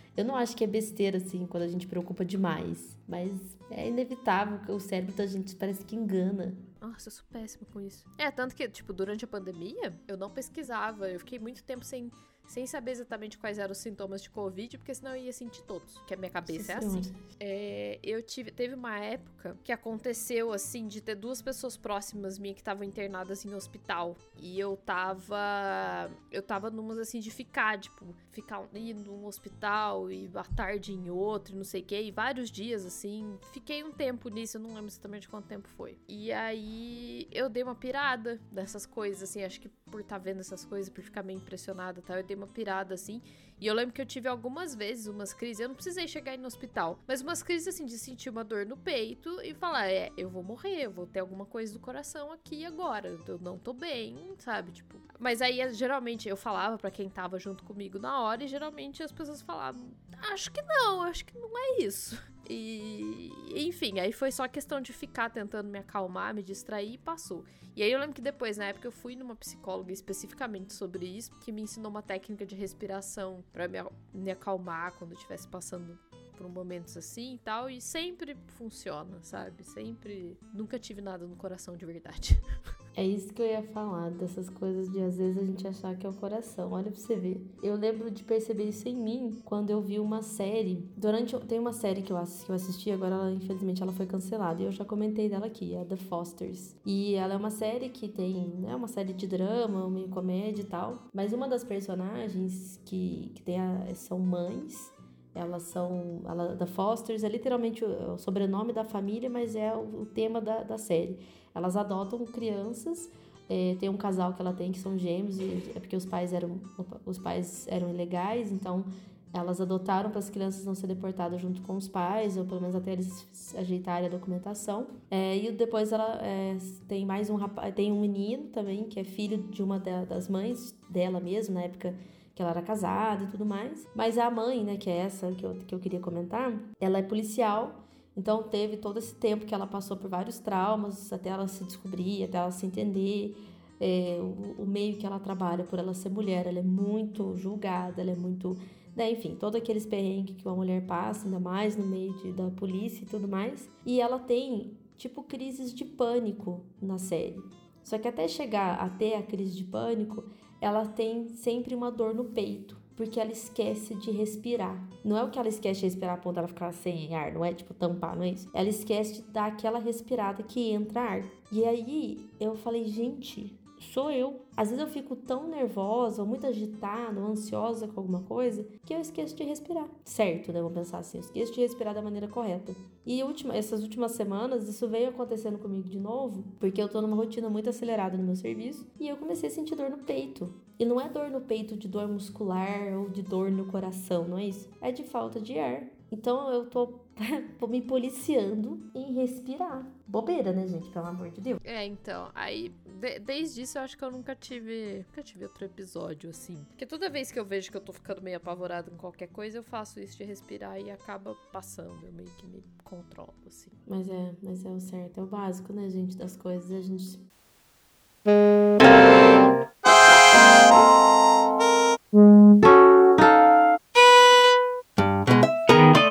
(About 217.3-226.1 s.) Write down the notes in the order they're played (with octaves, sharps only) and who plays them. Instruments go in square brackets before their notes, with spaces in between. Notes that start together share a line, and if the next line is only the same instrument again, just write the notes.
[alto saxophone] G#3
[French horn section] F#2 G3 C4 [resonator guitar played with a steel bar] C3 A#3 [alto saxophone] A4
[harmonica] G#4 C5 G5 [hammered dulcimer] E5 F#5
[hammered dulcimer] F5 G#5 B5
G#3 A#3 C4
[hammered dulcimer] A4 C6 [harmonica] A#5
[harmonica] A#4
[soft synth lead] G#3
[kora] C#4 A4 [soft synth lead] F#4
[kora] D#4 A4 [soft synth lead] F5
[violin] B4
[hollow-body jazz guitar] G2
B2 G#3
E5
[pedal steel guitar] D#3 B3 [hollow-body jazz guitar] G#4 A#4
[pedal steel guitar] A3 D#5 [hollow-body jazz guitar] D5 C6